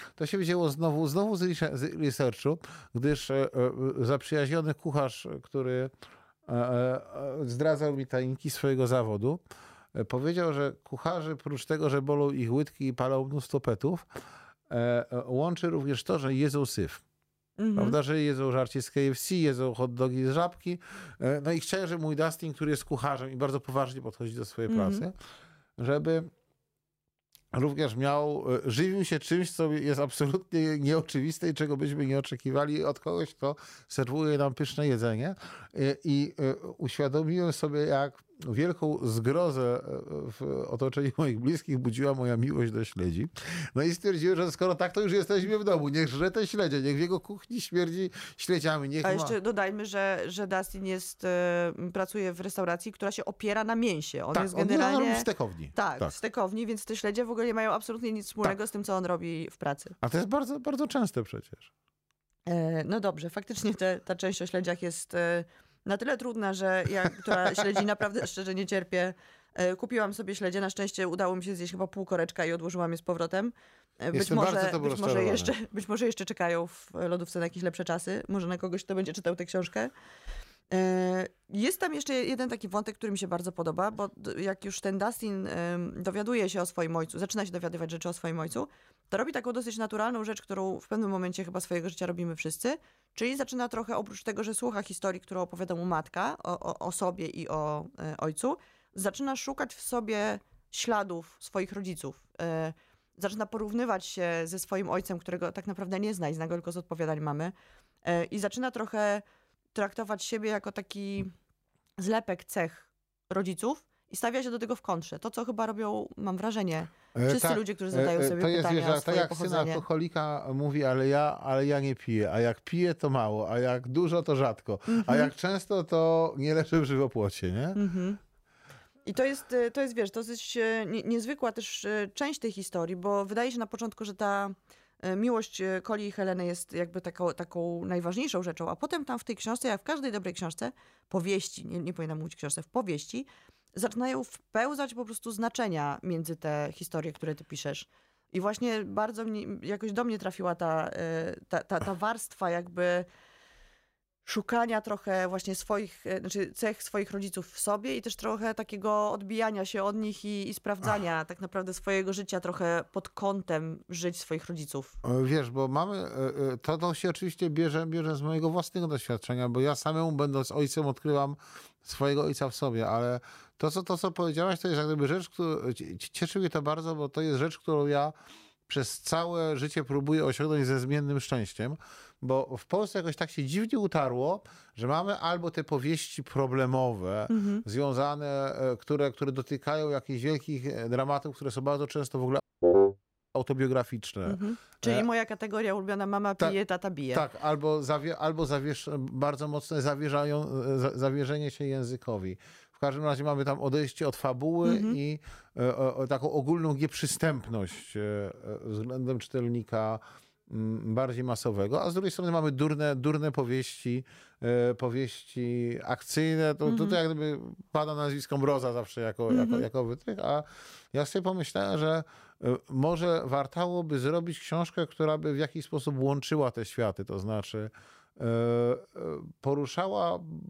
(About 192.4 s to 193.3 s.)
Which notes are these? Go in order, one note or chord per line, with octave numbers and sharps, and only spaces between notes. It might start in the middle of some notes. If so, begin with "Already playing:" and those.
F2
G2